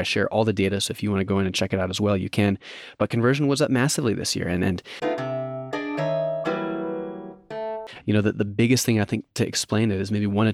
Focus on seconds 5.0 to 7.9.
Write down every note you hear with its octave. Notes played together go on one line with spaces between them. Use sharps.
A3 B3 D4 D#4 F4
C3 E5
D4 G#4 D5 D#5
D#3 C#5 D#5 E5
E3 F#3 G3 A#3 E4 B4
A3